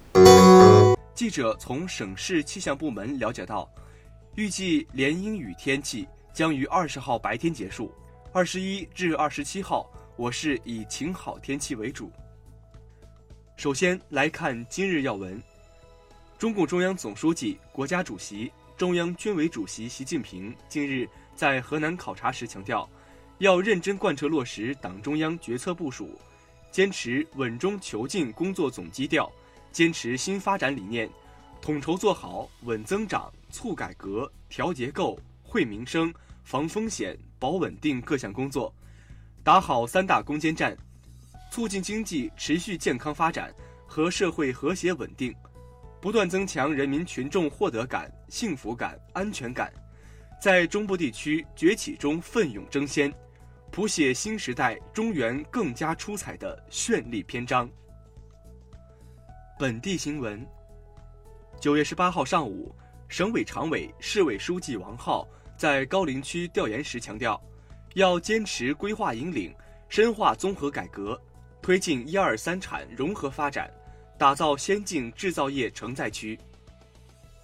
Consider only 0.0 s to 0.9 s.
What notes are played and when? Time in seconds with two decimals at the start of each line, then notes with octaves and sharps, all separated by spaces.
0.15 F#2
0.25 F#4 B4
0.37 F#3
0.60 G#2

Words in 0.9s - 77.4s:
记者从省市气象部门了解到，预计连阴雨天气将于二十号白天结束，二十一至二十七号，我市以晴好天气为主。首先来看今日要闻。中共中央总书记、国家主席、中央军委主席习近平近日在河南考察时强调，要认真贯彻落实党中央决策部署，坚持稳中求进工作总基调，坚持新发展理念，统筹做好稳增长、促改革、调结构、惠民生、防风险、保稳定各项工作，打好三大攻坚战，促进经济持续健康发展和社会和谐稳定。不断增强人民群众获得感、幸福感、安全感，在中部地区崛起中奋勇争先，谱写新时代中原更加出彩的绚丽篇章。本地新闻：九月十八号上午，省委常委、市委书记王浩在高陵区调研时强调，要坚持规划引领，深化综合改革，推进“一二三产”融合发展。打造先进制造业承载区。